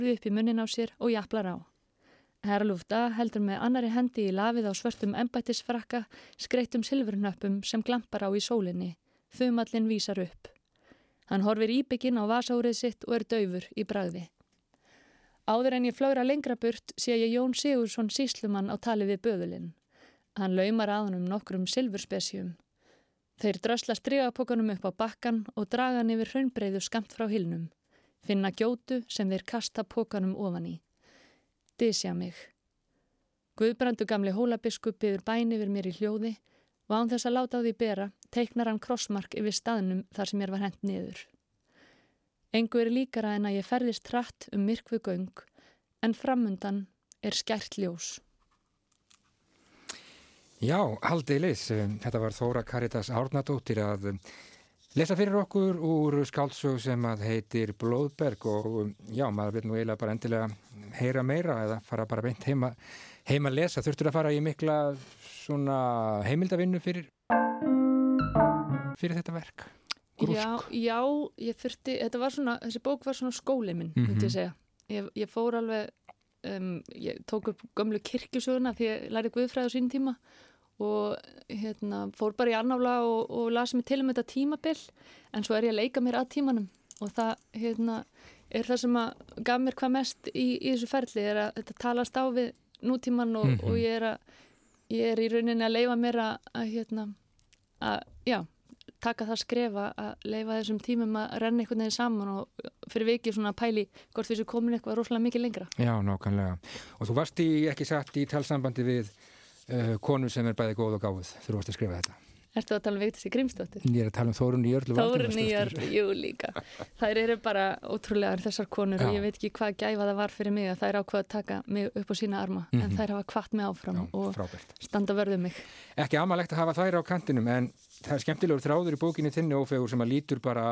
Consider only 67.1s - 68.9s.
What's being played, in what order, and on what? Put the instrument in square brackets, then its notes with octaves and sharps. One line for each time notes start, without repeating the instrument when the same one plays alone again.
[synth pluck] A#3 D4 C5
[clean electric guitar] C4 D#4
[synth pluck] G#1 E6
[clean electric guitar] D#3 D#4 [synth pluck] A3 D4
[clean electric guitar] C#3 C#4 C#5